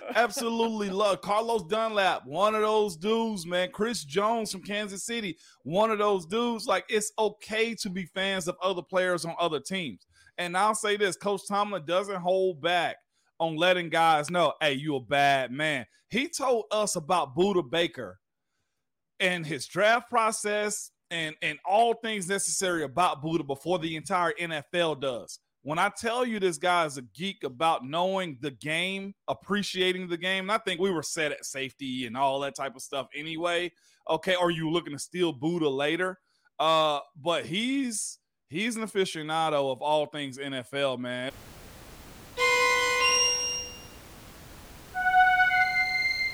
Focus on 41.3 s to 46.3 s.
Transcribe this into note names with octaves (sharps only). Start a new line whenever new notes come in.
B4 C6
F7
F#5
C7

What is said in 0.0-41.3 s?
Absolutely love Carlos Dunlap, one of those dudes, man. Chris Jones from Kansas City, one of those dudes. Like it's okay to be fans of other players on other teams. And I'll say this: Coach Tomlin doesn't hold back on letting guys know, "Hey, you a bad man." He told us about Budda Baker and his draft process and and all things necessary about Budda before the entire NFL does. When I tell you this guy is a geek about knowing the game, appreciating the game, I think we were set at safety and all that type of stuff anyway. Okay, or you looking to steal Budda later? Uh, but he's he's an aficionado of all things NFL, man.